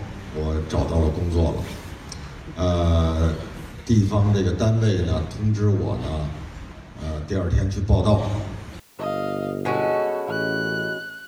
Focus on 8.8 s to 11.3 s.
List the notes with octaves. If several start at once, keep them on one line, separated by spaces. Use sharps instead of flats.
G1 D#5 F5
B2 G#3 C#4 F#4 A4
A1 F#6